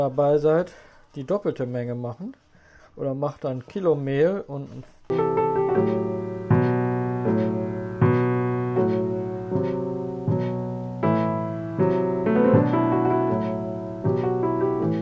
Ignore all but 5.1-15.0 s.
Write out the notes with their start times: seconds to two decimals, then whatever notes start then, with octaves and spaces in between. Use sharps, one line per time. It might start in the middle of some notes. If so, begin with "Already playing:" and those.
Already playing: C3 E3 G4
5.18 A4
5.37 A4
5.56 G4
5.69 F#4
5.75 A2 F#3 G4
6.50 B2 F#3
7.25 A2 F#3
8.01 B2 F#3
8.76 A2 F#3 F#4
9.51 C3 F#3
10.27 B2 F#3
11.03 A2 E3 E4
11.78 C3 F#3
12.26 A3
12.35 B3
12.44 C4
12.53 B2 F#3 D4
12.73 E4
12.92 F#4
13.05 F#4
13.10 E4
13.29 A2 F#3
14.04 B2 F#3 G4
14.23 F#4
14.43 E4
14.61 G4
14.80 A2 E3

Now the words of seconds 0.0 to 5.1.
dabei seid, die doppelte Menge machen. Oder macht dann Kilo Mehl und